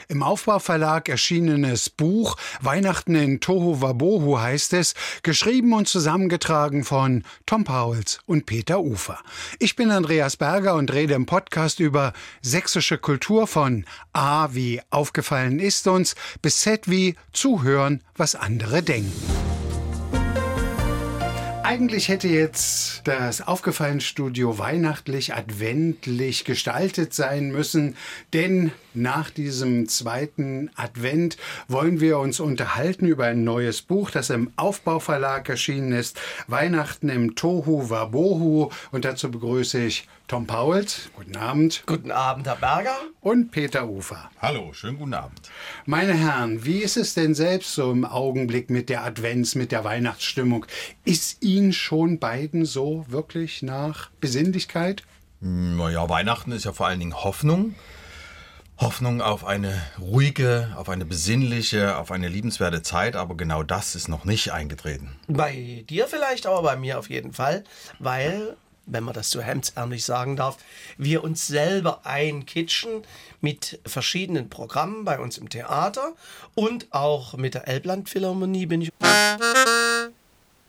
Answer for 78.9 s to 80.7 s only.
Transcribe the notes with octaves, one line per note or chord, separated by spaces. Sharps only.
C3 F3 G#3
A#3
C4
A#3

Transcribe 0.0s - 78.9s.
im Aufbauverlag erschienenes Buch, Weihnachten in Tohu Wabohu heißt es, geschrieben und zusammengetragen von Tom Pauls und Peter Ufer. Ich bin Andreas Berger und rede im Podcast über sächsische Kultur von A wie aufgefallen ist uns bis Z wie zuhören, was andere denken. Eigentlich hätte jetzt das Aufgefallen-Studio weihnachtlich, adventlich gestaltet sein müssen, denn nach diesem zweiten Advent wollen wir uns unterhalten über ein neues Buch, das im Aufbauverlag erschienen ist, Weihnachten im Tohu Wabohu. Und dazu begrüße ich Tom Pauls. Guten Abend. Guten Abend, Herr Berger. Und Peter Ufer. Hallo, schönen guten Abend. Meine Herren, wie ist es denn selbst so im Augenblick mit der Advents, mit der Weihnachtsstimmung? Ist Ihnen schon beiden so wirklich nach Besinnlichkeit? Naja, Weihnachten ist ja vor allen Dingen Hoffnung. Hoffnung auf eine ruhige, auf eine besinnliche, auf eine liebenswerte Zeit, aber genau das ist noch nicht eingetreten. Bei dir vielleicht, aber bei mir auf jeden Fall, weil wenn man das so hemdsärmlich sagen darf, wir uns selber einkitschen mit verschiedenen Programmen bei uns im Theater und auch mit der Elbland Philharmonie bin ich